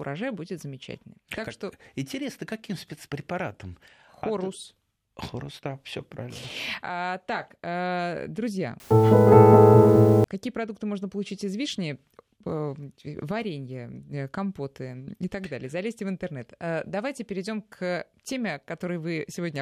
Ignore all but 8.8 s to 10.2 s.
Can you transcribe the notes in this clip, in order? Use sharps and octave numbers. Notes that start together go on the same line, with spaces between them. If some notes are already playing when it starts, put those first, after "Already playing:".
A2 A4
G#3 B4
G#4
A2 A4
G#3 A4
A2
A4
A2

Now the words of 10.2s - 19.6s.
какие продукты можно получить из вишни? Э, варенье, э, компоты и так далее. Залезьте в интернет. Давайте перейдем к теме, которую вы сегодня